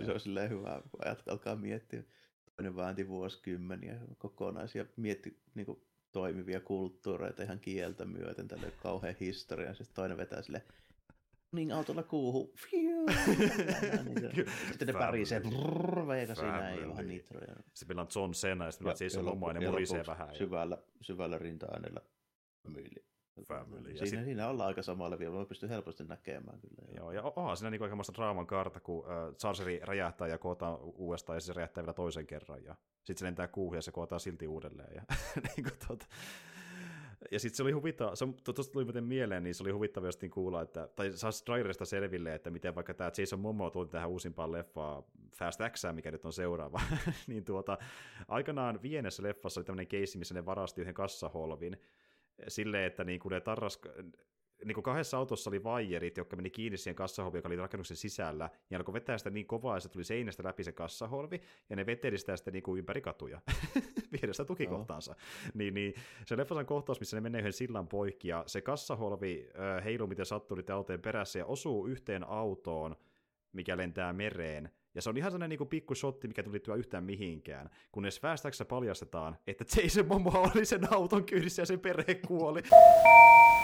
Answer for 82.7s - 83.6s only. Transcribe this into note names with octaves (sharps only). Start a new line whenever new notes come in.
E5 F5
A#5 D7